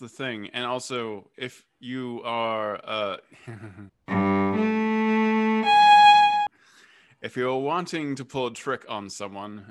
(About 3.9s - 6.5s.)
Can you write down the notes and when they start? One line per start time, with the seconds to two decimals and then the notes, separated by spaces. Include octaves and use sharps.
4.07 G2
4.56 A3
5.66 G#5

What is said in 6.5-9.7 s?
if you're wanting to pull a trick on someone,